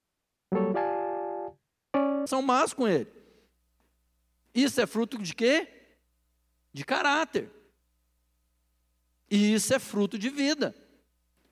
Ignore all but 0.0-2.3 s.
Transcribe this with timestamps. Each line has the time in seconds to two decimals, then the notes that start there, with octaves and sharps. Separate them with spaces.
0.52 F#3 G3 A#3 A4 C#5
0.74 F4 G4 D5 F5 G#5 A5
1.94 C#4 D5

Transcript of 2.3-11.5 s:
são más com ele. Isso é fruto de quê? De caráter. E isso é fruto de vida.